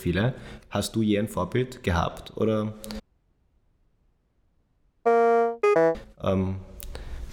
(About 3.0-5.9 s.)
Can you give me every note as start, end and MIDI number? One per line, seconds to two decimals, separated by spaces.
5.06 5.50 58
5.63 5.72 68
5.75 5.89 52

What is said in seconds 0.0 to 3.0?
viele. Hast du je ein Vorbild gehabt oder?